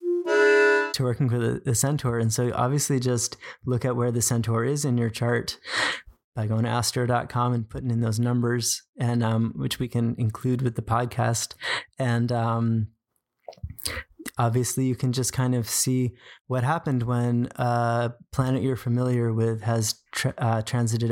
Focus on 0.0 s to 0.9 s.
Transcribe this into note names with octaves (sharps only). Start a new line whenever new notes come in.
F4
D4 E4 G#4